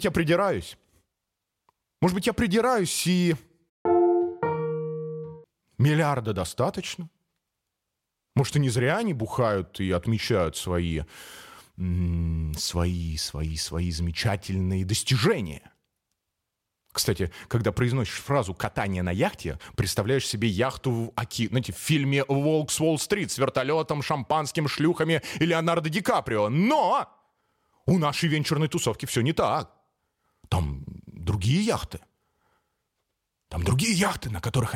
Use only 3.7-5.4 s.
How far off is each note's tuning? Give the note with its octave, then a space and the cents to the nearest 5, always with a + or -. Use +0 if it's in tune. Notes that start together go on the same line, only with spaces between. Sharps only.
F4 +0 A4 -5 F5 +35
D#3 +40 A#4 +0 D6 -40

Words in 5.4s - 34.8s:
миллиарда достаточно? Может, и не зря они бухают и отмечают свои, свои, свои, свои замечательные достижения? Кстати, когда произносишь фразу «катание на яхте», представляешь себе яхту в, оки... знаете, в фильме «Волк с Уолл-стрит» с вертолетом, шампанским, шлюхами и Леонардо Ди Каприо. Но у нашей венчурной тусовки все не так. Там другие яхты– там другие яхты, на которых